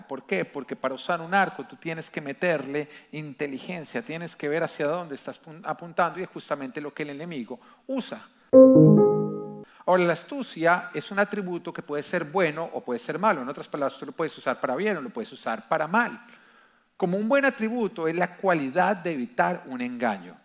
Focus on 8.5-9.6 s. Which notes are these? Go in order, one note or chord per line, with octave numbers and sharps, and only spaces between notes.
C4
C4
D#3
G#3
G#4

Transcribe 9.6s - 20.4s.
Ahora, la astucia es un atributo que puede ser bueno o puede ser malo. En otras palabras, tú lo puedes usar para bien o lo puedes usar para mal. Como un buen atributo es la cualidad de evitar un engaño.